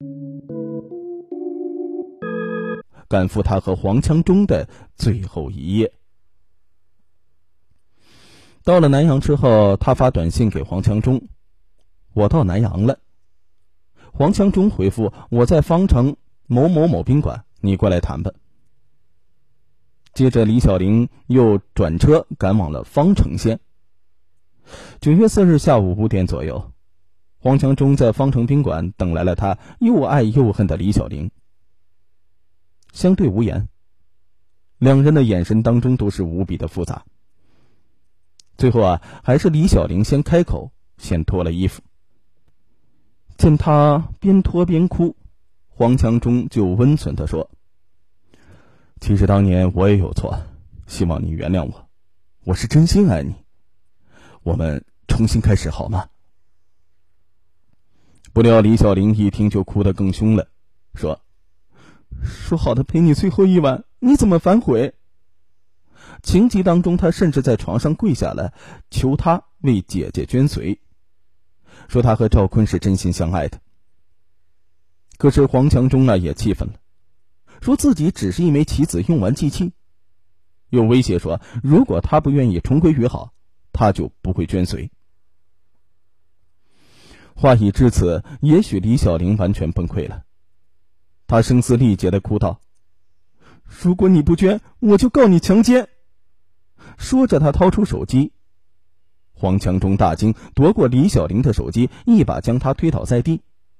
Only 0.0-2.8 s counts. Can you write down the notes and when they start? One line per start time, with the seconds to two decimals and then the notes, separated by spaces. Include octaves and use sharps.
0.01 D3 C#4
0.49 D3 A3 E4 B4
0.91 F4
1.32 D4 F4 F#4
2.22 F3 A3 A4 B4 D#6 G#6